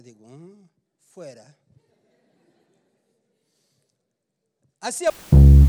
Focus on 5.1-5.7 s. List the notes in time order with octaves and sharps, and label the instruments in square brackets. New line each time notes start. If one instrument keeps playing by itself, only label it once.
[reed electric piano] C#2